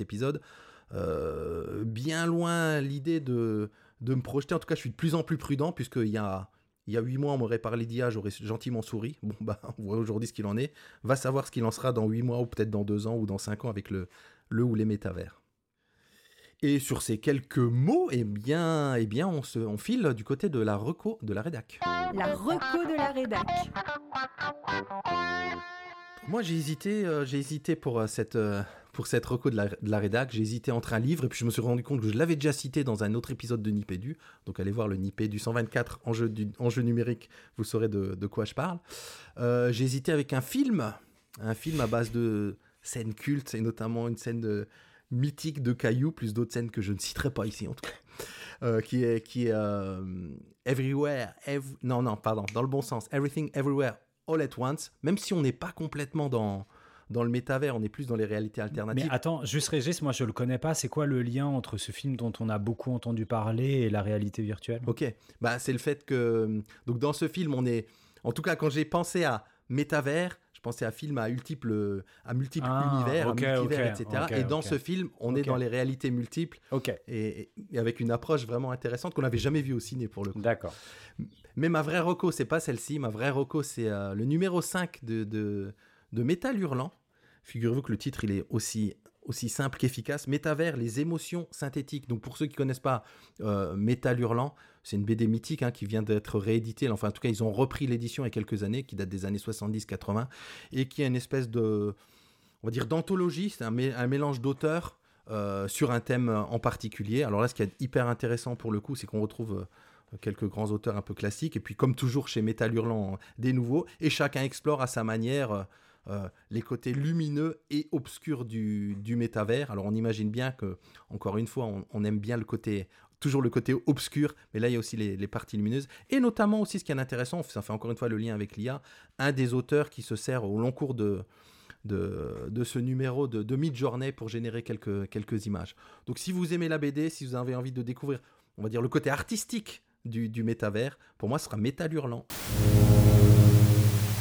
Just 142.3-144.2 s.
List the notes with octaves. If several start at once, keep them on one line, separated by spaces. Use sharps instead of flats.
A#1 G#2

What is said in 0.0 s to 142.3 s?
épisode, euh, bien loin l'idée de, de me projeter. En tout cas, je suis de plus en plus prudent, puisqu'il y a, il y a huit mois, on m'aurait parlé d'IA, j'aurais gentiment souri. Bon, bah, on voit aujourd'hui ce qu'il en est. Va savoir ce qu'il en sera dans huit mois, ou peut-être dans deux ans, ou dans cinq ans, avec le, le ou les métavers. Et sur ces quelques mots, eh bien, eh bien on, se, on file du côté de la reco de la rédac. La reco de la rédac. Moi, j'ai hésité, euh, j'ai hésité pour euh, cette euh, pour cette reco de la, de la rédac. J'ai hésité entre un livre et puis je me suis rendu compte que je l'avais déjà cité dans un autre épisode de Nipédu. Donc allez voir le Nipédu 124 en jeu du en jeu numérique, vous saurez de, de quoi je parle. J'ai hésité avec un film, un film à base de scènes cultes et notamment une scène de mythique de cailloux, plus d'autres scènes que je ne citerai pas ici en tout cas, euh, qui est qui est euh, Everywhere, Ev- non non pardon, dans le bon sens, Everything Everywhere All at Once, même si on n'est pas complètement dans dans le métavers, on est plus dans les réalités alternatives. Mais attends, juste Régis, moi je le connais pas. C'est quoi le lien entre ce film dont on a beaucoup entendu parler et la réalité virtuelle? Ok, bah c'est le fait que donc dans ce film on est, en tout cas quand j'ai pensé à métavers, pensais à film à multiples à multiples Ah, univers, à multivers, etc. et dans ce film on est dans les réalités multiples et, et avec une approche vraiment intéressante qu'on n'avait jamais vue au ciné pour le coup. d'accord. Mais ma vraie reco, c'est pas celle-ci. Ma vraie reco, c'est euh, le numéro 5 de, de, de Métal Hurlant. Figurez-vous que le titre, il est aussi, aussi simple qu'efficace. Métavers, les émotions synthétiques. Donc, pour ceux qui connaissent pas euh, Métal Hurlant, c'est une BD mythique hein, qui vient d'être rééditée. Enfin, en tout cas, ils ont repris l'édition il y a quelques années, qui date des années 70-80, et qui est une espèce de, on va dire, d'anthologie. C'est un, mé- un mélange d'auteurs euh, sur un thème en particulier. Alors là, ce qui est hyper intéressant pour le coup, c'est qu'on retrouve euh, quelques grands auteurs un peu classiques, et puis comme toujours chez Métal Hurlant, des nouveaux, et chacun explore à sa manière euh, les côtés lumineux et obscurs du, métavers. Alors on imagine bien que, encore une fois, on, aime bien le côté, toujours le côté obscur, mais là il y a aussi les, parties lumineuses, et notamment aussi ce qui est intéressant, ça fait encore une fois le lien avec l'IA, un des auteurs qui se sert au long cours de, de, de ce numéro de, de mid-journée pour générer quelques, quelques images. Donc si vous aimez la BD, si vous avez envie de découvrir, on va dire, le côté artistique du, du métavers, pour moi ce sera Métal Hurlant,